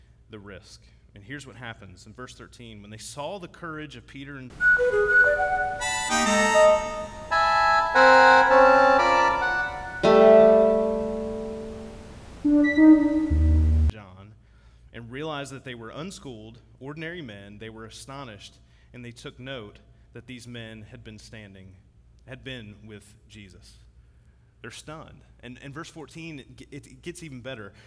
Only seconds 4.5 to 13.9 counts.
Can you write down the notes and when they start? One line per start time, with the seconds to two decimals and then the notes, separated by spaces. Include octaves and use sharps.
4.61 F#6
4.78 B4
4.92 G#4
5.08 F#6
5.25 D5
5.38 F#5
5.81 A5 B5
6.10 A#3 D#4 G4 G5
6.26 G#3 A4 A#5
6.54 D#5
7.31 E5 G#5 A5 B5
7.95 C4 A#4 C5 F#5 G#5 B5
8.50 C4 C#4 A5
8.98 F4 A#4 D5 A5 B5 D6
9.41 F#5
10.03 G3 A3
12.44 D4
12.63 B6
12.77 D#4
12.92 D4
13.31 D#2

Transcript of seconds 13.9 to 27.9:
John and realized that they were unschooled, ordinary men, they were astonished and they took note that these men had been standing, had been with Jesus. They're stunned. And in verse 14, it gets even better.